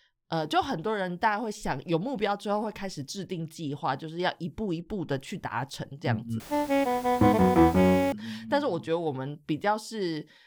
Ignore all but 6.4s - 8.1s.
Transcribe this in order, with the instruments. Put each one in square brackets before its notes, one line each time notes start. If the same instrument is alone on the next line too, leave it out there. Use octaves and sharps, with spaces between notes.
[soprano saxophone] D4
C#4
B3
B3
[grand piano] G#2 [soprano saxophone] B3
[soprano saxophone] A3
[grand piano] F#2 [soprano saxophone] B3
[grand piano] E2 [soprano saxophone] B3
[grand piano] F#2 [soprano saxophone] C#4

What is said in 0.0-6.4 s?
呃，就很多人，大家会想有目标之后会开始制定计划，就是要一步一步的去达成这样子。